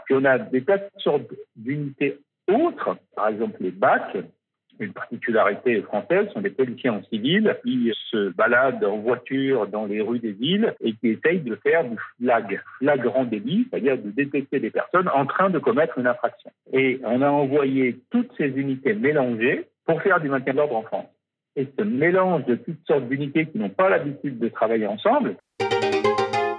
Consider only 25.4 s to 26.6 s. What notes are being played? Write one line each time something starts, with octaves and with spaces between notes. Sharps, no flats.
G4 A#4
G4 A#4
D#4 G4
D#4 G4
G#4 C5
G4 A#4
F4 G#4